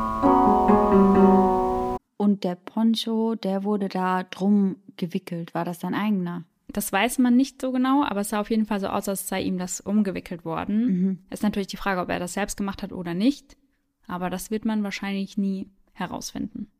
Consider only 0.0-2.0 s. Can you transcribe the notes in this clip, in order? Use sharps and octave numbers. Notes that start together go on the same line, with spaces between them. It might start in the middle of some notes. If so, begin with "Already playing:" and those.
Already playing: A2
F#3 B3 C#4
G#3
A2 G#3
G3
F#3 G3 B3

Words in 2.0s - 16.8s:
Und der Poncho, der wurde da drum gewickelt. War das dein eigener? Das weiß man nicht so genau, aber es sah auf jeden Fall so aus, als sei ihm das umgewickelt worden. Mhm. Ist natürlich die Frage, ob er das selbst gemacht hat oder nicht. Aber das wird man wahrscheinlich nie herausfinden.